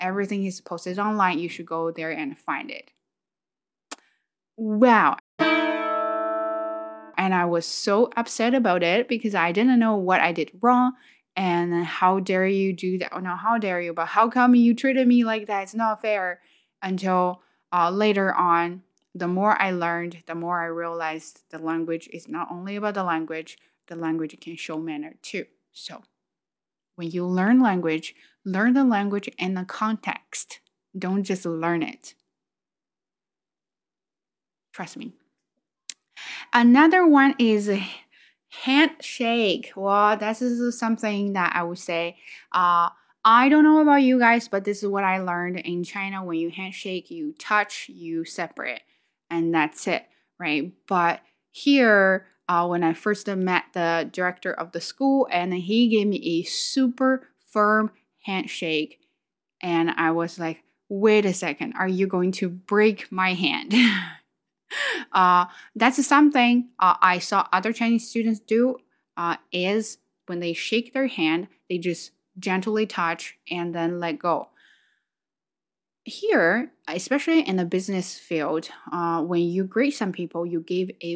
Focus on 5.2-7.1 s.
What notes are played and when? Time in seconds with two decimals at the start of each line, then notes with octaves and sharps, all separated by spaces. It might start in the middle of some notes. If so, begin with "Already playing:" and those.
5.39 A3 D#4 E4